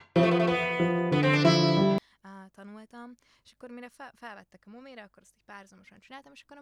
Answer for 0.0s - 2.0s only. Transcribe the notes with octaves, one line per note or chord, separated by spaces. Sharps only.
C3 F3
A3
B3
A3
B3
F3
D3 B3
C4
D4
F3 E4
G3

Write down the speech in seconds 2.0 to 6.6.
uh, tanultam. És akkor mire fel, felvettek a Momére, akkor azt így párhuzamosan csináltam, és akkor a